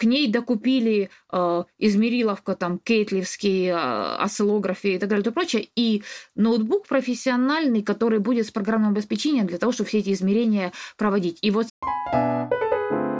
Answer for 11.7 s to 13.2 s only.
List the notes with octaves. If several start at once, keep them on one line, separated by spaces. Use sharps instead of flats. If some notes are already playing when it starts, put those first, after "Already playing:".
C6
G#5 B5
F5
B2 B3 D4 E5 G#5
B4
A4
G#4 B4
D3 A3 C4 F4